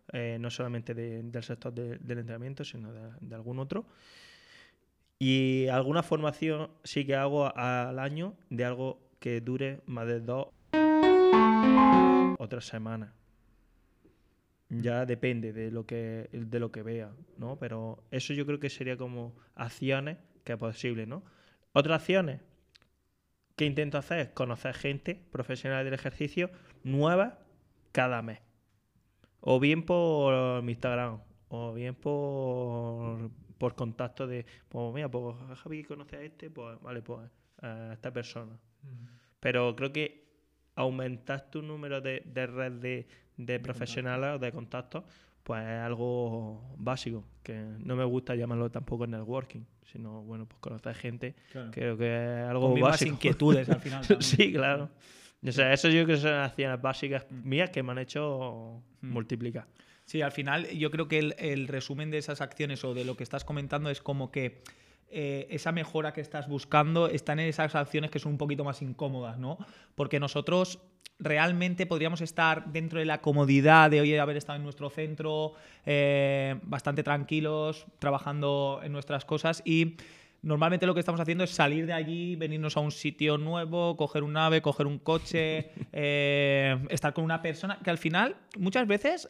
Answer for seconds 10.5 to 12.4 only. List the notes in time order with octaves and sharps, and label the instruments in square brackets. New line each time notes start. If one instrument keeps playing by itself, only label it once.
[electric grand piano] D#4
F#4
[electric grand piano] A3 [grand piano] A5 C#6
[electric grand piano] C4
[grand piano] G#5 C6
[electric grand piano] F#3